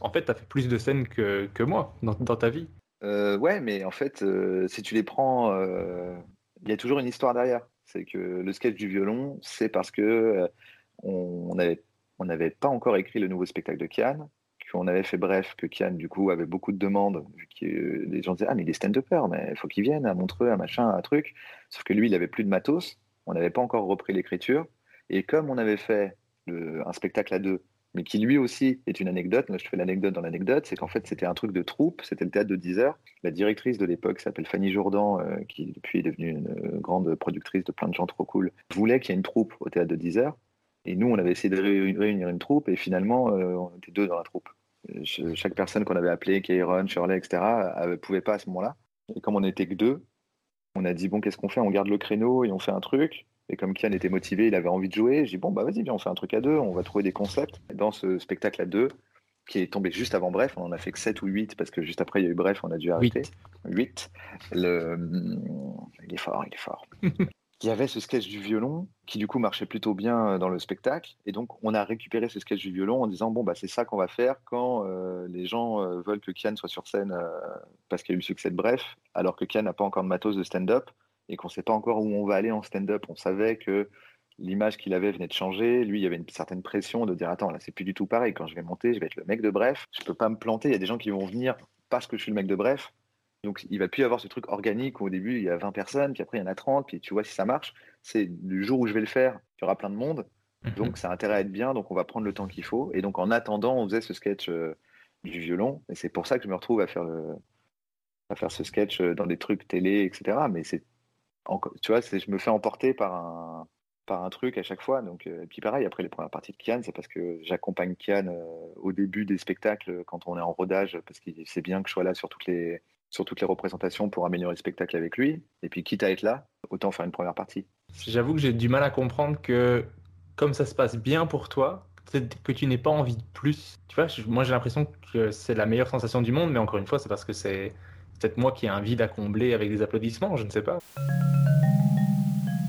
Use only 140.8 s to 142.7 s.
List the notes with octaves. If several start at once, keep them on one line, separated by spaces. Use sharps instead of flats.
C#3
F3
C#3
C#3
D#3
G3
G#3
G3
F3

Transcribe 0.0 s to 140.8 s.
En fait, t'as fait plus de scènes que, que moi dans, dans ta vie. Euh, ouais, mais en fait, euh, si tu les prends, euh, il y a toujours une histoire derrière. C'est que le sketch du violon, c'est parce que euh, on on avait, on n'avait pas encore écrit le nouveau spectacle de Kian, qu'on avait fait bref, que Kian, du coup, avait beaucoup de demandes, vu que les gens disaient Ah, mais il est stand-upper, mais il faut qu'il vienne à Montreux, à machin, à un truc. Sauf que lui, il avait plus de matos, on n'avait pas encore repris l'écriture. Et comme on avait fait un spectacle à deux, mais qui lui aussi est une anecdote. Là, je fais l'anecdote dans l'anecdote, c'est qu'en fait, c'était un truc de troupe, c'était le théâtre de 10 heures. La directrice de l'époque s'appelle Fanny Jourdan, euh, qui depuis est devenue une euh, grande productrice de plein de gens trop cool, voulait qu'il y ait une troupe au théâtre de 10 heures. Et nous, on avait essayé de ré- réunir une troupe, et finalement, euh, on était deux dans la troupe. Ch- Chaque personne qu'on avait appelée, Kairon, Shirley, etc., ne pouvait pas à ce moment-là. Et comme on n'était que deux, on a dit, bon, qu'est-ce qu'on fait? On garde le créneau et on fait un truc. Et comme Kian était motivé, il avait envie de jouer, j'ai dit bon, bah vas-y, viens, on fait un truc à deux, on va trouver des concepts. Dans ce spectacle à deux, qui est tombé juste avant Bref, on en a fait que 7 ou 8 parce que juste après il y a eu Bref, on a dû arrêter. 8. Le... Il est fort, il est fort. il y avait ce sketch du violon qui du coup marchait plutôt bien dans le spectacle et donc on a récupéré ce sketch du violon en disant bon bah c'est ça qu'on va faire quand euh, les gens euh, veulent que Kian soit sur scène euh, parce qu'il y a eu le succès de Bref alors que Kian n'a pas encore de matos de stand-up et qu'on sait pas encore où on va aller en stand-up on savait que l'image qu'il avait venait de changer. Lui, il y avait une certaine pression de dire Attends, là, c'est plus du tout pareil. Quand je vais monter, je vais être le mec de bref. Je peux pas me planter. Il y a des gens qui vont venir parce que je suis le mec de bref. Donc, il va plus y avoir ce truc organique où au début, il y a 20 personnes, puis après, il y en a 30, puis tu vois si ça marche. C'est le jour où je vais le faire, il y aura plein de monde. Donc, ça a intérêt à être bien. Donc, on va prendre le temps qu'il faut. Et donc, en attendant, on faisait ce sketch euh, du violon. Et c'est pour ça que je me retrouve à faire, le, à faire ce sketch euh, dans des trucs télé, etc. Mais c'est, tu vois, je me fais emporter par un, par un truc à chaque fois. Donc, euh, et puis pareil, après les premières parties de Kian, c'est parce que j'accompagne Kian euh, au début des spectacles quand on est en rodage, parce qu'il sait bien que je sois là sur toutes les sur toutes les représentations pour améliorer le spectacle avec lui. Et puis quitte à être là, autant faire une première partie. J'avoue que j'ai du mal à comprendre que comme ça se passe bien pour toi, que tu n'aies pas envie de plus. Tu vois, moi j'ai l'impression que c'est la meilleure sensation du monde, mais encore une fois, c'est parce que c'est peut-être moi qui ai un vide à combler avec des applaudissements, je ne sais pas.